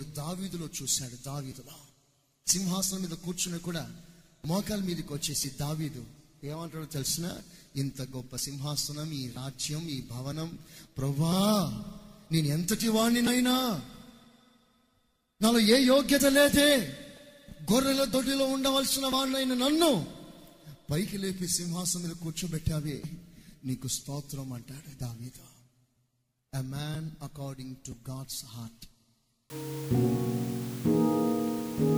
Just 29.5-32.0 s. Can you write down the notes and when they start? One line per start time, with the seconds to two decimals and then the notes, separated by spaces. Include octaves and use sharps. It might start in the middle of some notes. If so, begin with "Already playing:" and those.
Already playing: C#3 D#4 A#4
29.91 B2 F#3 A#3 C#4 F#4
30.85 E3 A#3 D#4 G#4
31.78 D#3 A#3 C#4 G#4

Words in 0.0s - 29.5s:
దావీదులో చూశాడు దావీదులో. సింహాసనం మీద కూర్చుని కూడా మోకాల మీదకి వచ్చేసి దావీదు ఏమంటాడో తెలిసిన? ఇంత గొప్ప సింహాసనం ఈ రాజ్యం ఈ భవనం. ప్రభా నేను ఎంతటి వాణ్ణినైనా? నాలో ఏ యోగ్యత లేదే. గొర్రెల దొడ్డిలో ఉండవలసిన వాడినైన నన్ను పైకి లేపి సింహాసనం కూర్చోబెట్టావే నీకు స్తోత్రం అంటాడు దావీదు. A man according to God's heart